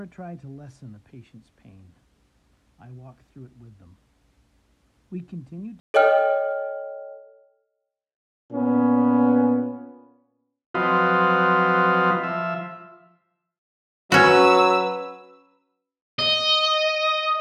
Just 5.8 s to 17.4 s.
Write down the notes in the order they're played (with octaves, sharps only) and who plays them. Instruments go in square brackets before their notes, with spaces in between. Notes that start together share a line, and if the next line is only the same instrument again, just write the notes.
[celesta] A4 C#5 D#5 G5 F6
[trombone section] A#2 B3 C#4
[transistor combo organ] F3 F#3 C4 F4 B4 D#5
F3 E5
[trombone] F#3 [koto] C#4 F#4 [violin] B4 E6
[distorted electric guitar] D#5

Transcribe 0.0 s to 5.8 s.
tried to lessen a patient's pain. I walked through it with them. We continued